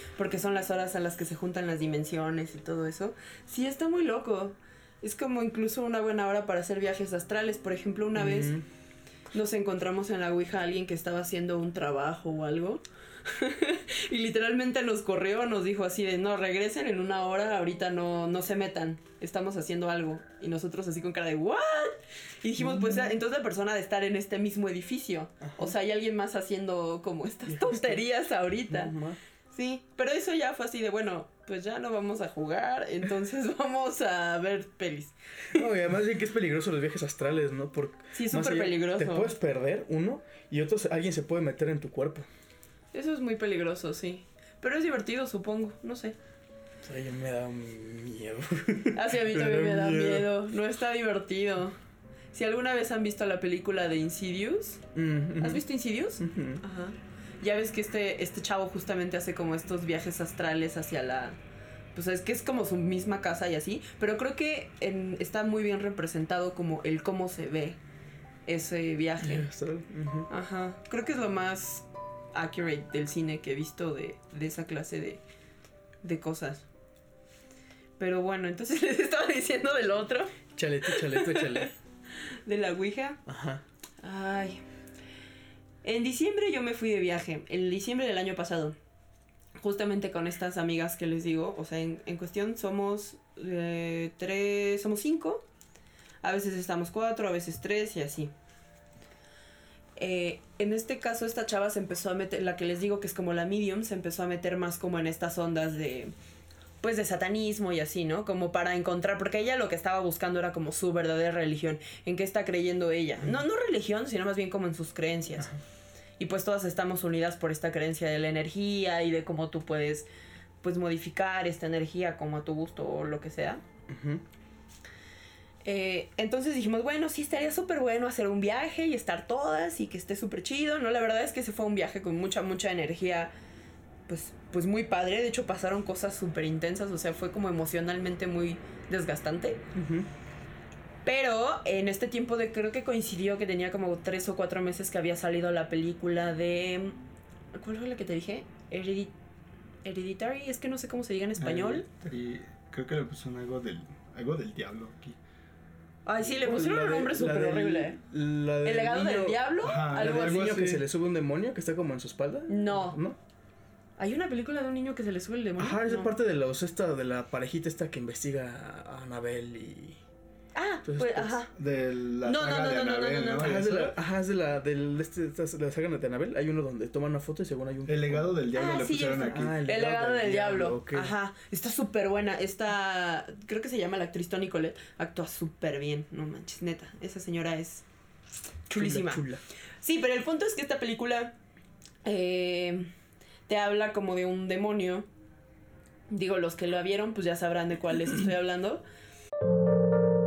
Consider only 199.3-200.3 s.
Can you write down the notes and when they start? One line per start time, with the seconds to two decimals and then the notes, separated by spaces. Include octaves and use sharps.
199.33 D5
199.41 A2 F3 A4 C5
199.66 A#4 D5
199.92 A#4 D5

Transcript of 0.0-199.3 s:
porque son las horas a las que se juntan las dimensiones y todo eso. Sí, está muy loco. Es como incluso una buena hora para hacer viajes astrales. Por ejemplo, una vez. Nos encontramos en la Ouija a alguien que estaba haciendo un trabajo o algo. y literalmente nos corrió, nos dijo así de, no, regresen en una hora, ahorita no, no se metan, estamos haciendo algo. Y nosotros así con cara de, ¿what? Y dijimos, pues entonces la persona de estar en este mismo edificio. O sea, hay alguien más haciendo como estas tonterías ahorita. No. Sí, pero eso ya fue así de, bueno, pues ya no vamos a jugar, entonces vamos a ver pelis. No, y además dicen que es peligroso los viajes astrales, ¿no? Porque Sí, súper peligroso. Te puedes perder, uno, y otro, alguien se puede meter en tu cuerpo. Eso es muy peligroso, sí. Pero es divertido, supongo, no sé. O sea, me da miedo. Así a mí también me da miedo. miedo. No está divertido. Si alguna vez han visto la película de Insidious, Mm, ¿has ujú. visto Insidious? Ujú. Ajá. Ya ves que este, este chavo justamente hace como estos viajes astrales hacia la... Pues es que es como su misma casa y así. Pero creo que en- está muy bien representado como el cómo se ve ese viaje. Ajá. Creo que es lo más accurate del cine que he visto de, de esa clase de, de cosas. Pero bueno, entonces les estaba diciendo del otro, Chale, tú, chale, tú, chale. de la Ouija. Ajá. Ay. En diciembre yo me fui de viaje, en diciembre del año pasado. Justamente con estas amigas que les digo, o sea, en, en cuestión somos eh, tres, somos cinco. A veces estamos cuatro, a veces tres y así. Eh, en este caso esta chava se empezó a meter, la que les digo que es como la medium, se empezó a meter más como en estas ondas de pues de satanismo y así, ¿no? Como para encontrar, porque ella lo que estaba buscando era como su verdadera religión, en qué está creyendo ella. No, no religión, sino más bien como en sus creencias. Y pues todas estamos unidas por esta creencia de la energía y de cómo tú puedes pues modificar esta energía como a tu gusto o lo que sea. Eh, entonces dijimos, bueno, sí, estaría súper bueno hacer un viaje y estar todas y que esté súper chido, ¿no? La verdad es que se fue un viaje con mucha, mucha energía, pues, pues muy padre. De hecho, pasaron cosas súper intensas, o sea, fue como emocionalmente muy desgastante. Pero en este tiempo de, creo que coincidió que tenía como tres o cuatro meses que había salido la película de... ¿Cuál fue la que te dije? Hereditary, es que no sé cómo se diga en español. Creo que le pusieron algo del, algo del diablo aquí. Ay, sí, le pusieron un nombre súper horrible. el legado del diablo. algo así. niño que se le sube un demonio que está como en su espalda? No. ¿No? Hay una película de un niño que se le sube el demonio. Ajá, es parte de los esta de la parejita esta que investiga a Anabel y Ah, pues, pues, ajá. De la no, saga no, no, de Anabel, ¿no? Ajá, es de la, ajá, es de la, del, este, de la saga de Anabel. Hay uno donde toman una foto y según hay un... El legado del diablo ah, le pusieron aquí. Ah, el, legado, del, diablo. Ajá. Está súper buena. Esta, creo que se llama la actriz Toni Colette. Actúa súper bien. No manches, neta. Esa señora es chulísima. Chula, Sí, pero el punto es que esta película eh, te habla como de un demonio. Digo, los que lo vieron pues ya sabrán de cuál les estoy hablando.